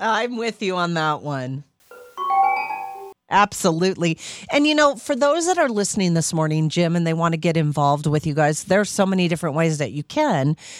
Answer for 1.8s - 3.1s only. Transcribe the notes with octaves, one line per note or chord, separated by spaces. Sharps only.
B4
F#4 C#6
G5
B4 G#5
A5
D#4 A5
G4